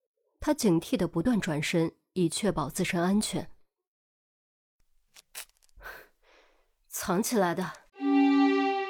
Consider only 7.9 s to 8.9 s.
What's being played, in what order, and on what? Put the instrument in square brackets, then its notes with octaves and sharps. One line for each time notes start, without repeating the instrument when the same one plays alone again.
[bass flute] C#4 [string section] G4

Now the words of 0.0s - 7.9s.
她警惕的不断转身，以确保自身安全。藏起来的，